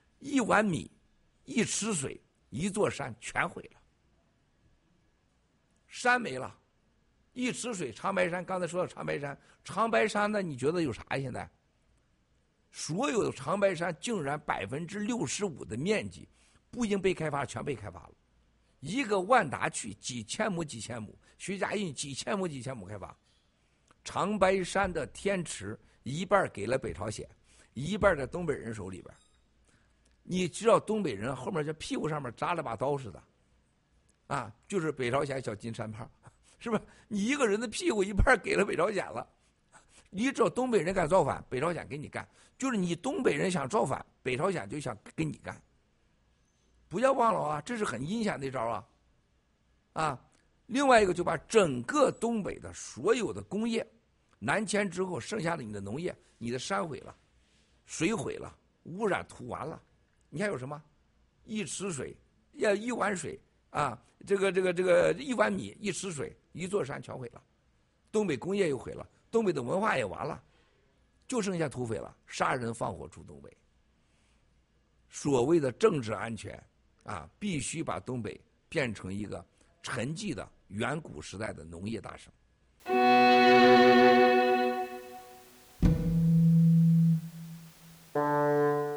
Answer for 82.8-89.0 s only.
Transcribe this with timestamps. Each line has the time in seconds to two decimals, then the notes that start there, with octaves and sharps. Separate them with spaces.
82.90 B3 F#4
85.83 D#3 E3
88.16 D3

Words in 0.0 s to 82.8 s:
一碗米，一池水，一座山全毁了。山没了，一池水，长白山。刚才说到长白山，长白山呢？你觉得有啥？现在，所有的长白山竟然百分之六十五的面积不已经被开发，全被开发了。一个万达区几千亩几千亩，徐家印几千亩几千亩开发。长白山的天池一半给了北朝鲜，一半在东北人手里边。你知道东北人后面这屁股上面扎了把刀似的。啊，就是北朝鲜小金山炮，是不是？你一个人的屁股一半给了北朝鲜了，你只要东北人敢造反，北朝鲜给你干；就是你东北人想造反，北朝鲜就想跟你干。不要忘了啊，这是很阴险的一招啊！啊，另外一个就把整个东北的所有的工业南迁之后，剩下的你的农业，你的山毁了，水毁了，污染土完了，你还有什么？一池水，要一碗水。啊，这个这个这个一碗米一池水，一座山全毁了，东北工业又毁了，东北的文化也完了，就剩下土匪了，杀人放火出东北。所谓的政治安全啊，必须把东北变成一个沉寂的远古时代的农业大省。